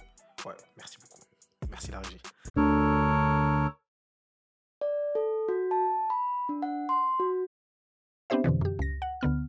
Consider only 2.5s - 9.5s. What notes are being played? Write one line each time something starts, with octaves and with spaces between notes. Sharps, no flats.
D2 D3 A4 A#4 C#5
D5
A4
F#4
A5
B5
D4
F#5
C6
F#4
B3 C4 D4 G4 C5 E5
F2 B2 D3 E3
F#2 G4
C#2 A#6
F#5
D2 D3 B3 F6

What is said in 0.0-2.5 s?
Ouais, merci beaucoup. Merci la régie.